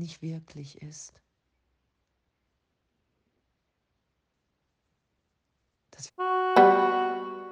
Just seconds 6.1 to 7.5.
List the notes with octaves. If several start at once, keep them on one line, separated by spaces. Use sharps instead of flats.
F#4
G3 B3